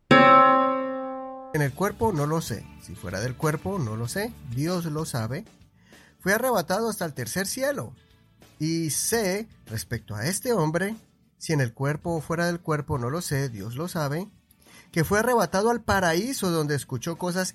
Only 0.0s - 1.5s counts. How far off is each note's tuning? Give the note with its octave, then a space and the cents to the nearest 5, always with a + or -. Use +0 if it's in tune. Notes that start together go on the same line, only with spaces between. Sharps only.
C4 +10 C#5 +25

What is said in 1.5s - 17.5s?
en el cuerpo no lo sé, si fuera del cuerpo no lo sé, Dios lo sabe, fue arrebatado hasta el tercer cielo. Y sé, respecto a este hombre, si en el cuerpo o fuera del cuerpo no lo sé, Dios lo sabe, que fue arrebatado al paraíso donde escuchó cosas